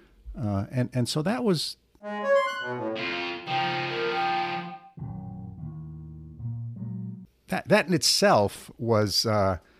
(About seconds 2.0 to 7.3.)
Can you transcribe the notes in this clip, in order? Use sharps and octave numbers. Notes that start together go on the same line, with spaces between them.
G#3
C#5
C6
F#6
B2
A2
F2 F4
F3 D#4 G5
A#4
G5
A1 F#2 A#2 D#3
D#2 A2
A#2
A#2 F#3 G#3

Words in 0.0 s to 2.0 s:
uh, and and so that was